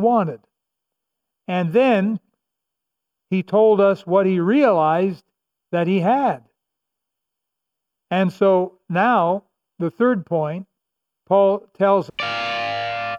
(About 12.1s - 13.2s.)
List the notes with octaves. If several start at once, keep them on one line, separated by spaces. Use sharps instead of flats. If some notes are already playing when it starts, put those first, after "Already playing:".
D5 F5